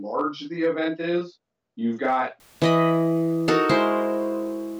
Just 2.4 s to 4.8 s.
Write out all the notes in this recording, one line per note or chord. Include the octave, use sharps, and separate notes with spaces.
E3 D#5 B5
D#4 F#4 A4 A#4
G#3 E4 C5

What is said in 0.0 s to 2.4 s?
large the event is, you've got